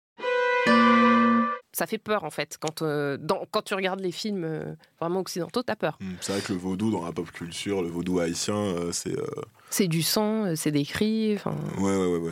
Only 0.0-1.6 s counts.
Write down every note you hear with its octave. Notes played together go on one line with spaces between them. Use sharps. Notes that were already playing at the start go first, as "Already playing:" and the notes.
B4 C5
A#2 D5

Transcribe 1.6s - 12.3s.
Ça fait peur en fait. Quand, euh, dans, quand tu regardes les films euh, vraiment occidentaux, t'as peur. Mmh, c'est vrai que le vaudou dans la pop culture, le vaudou haïtien, euh, c'est. C'est du sang, c'est des cris. Ouais, ouais, ouais, ouais.